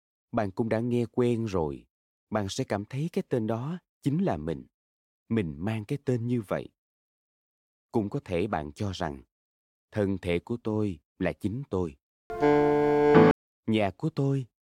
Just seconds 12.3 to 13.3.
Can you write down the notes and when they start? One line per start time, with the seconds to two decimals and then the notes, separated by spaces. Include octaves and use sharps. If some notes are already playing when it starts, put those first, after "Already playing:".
Already playing: A3 F4
12.42 D3
13.14 A2 E3 B3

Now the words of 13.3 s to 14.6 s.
Nhà của tôi